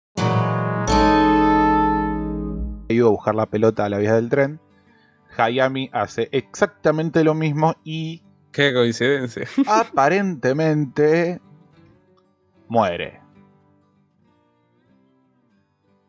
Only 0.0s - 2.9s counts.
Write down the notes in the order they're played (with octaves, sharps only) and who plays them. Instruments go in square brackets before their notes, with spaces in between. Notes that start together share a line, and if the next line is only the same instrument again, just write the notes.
[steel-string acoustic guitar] A#2 E3 F#3 [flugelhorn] G#3
[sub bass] A1 [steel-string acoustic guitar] G#3 D#4 C#5 [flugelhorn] A4